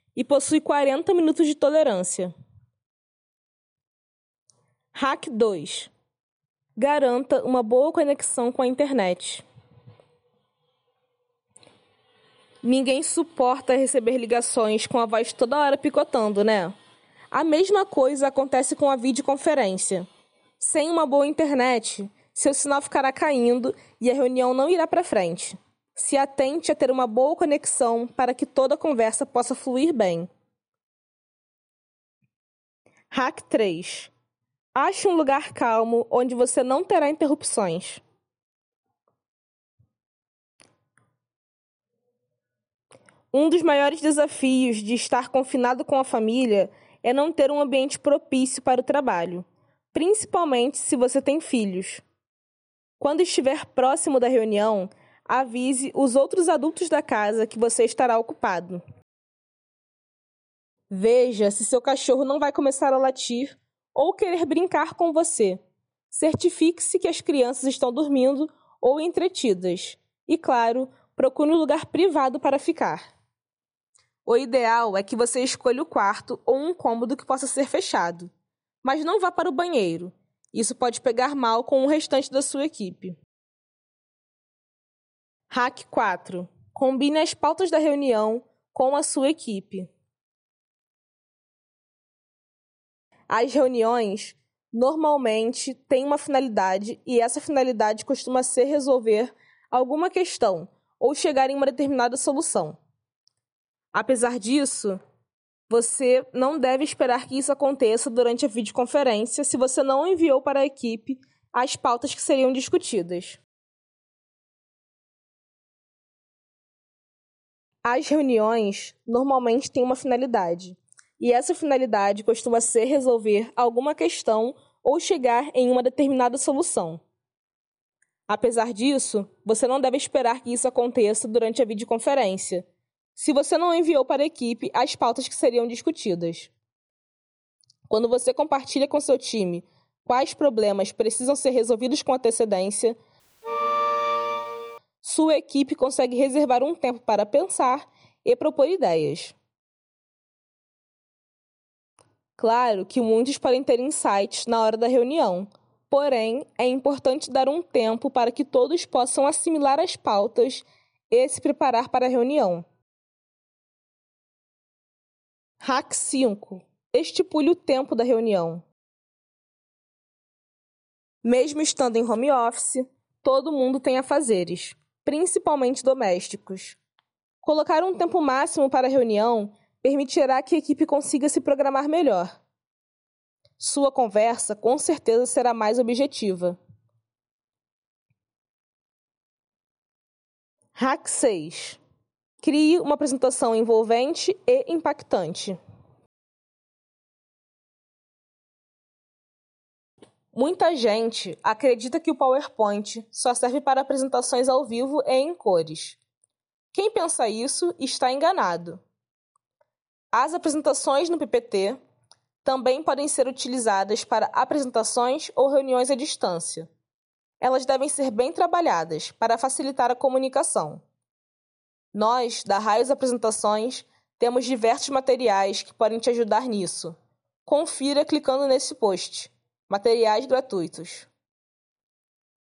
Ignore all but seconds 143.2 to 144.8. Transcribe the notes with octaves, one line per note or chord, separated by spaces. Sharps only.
A#4 D5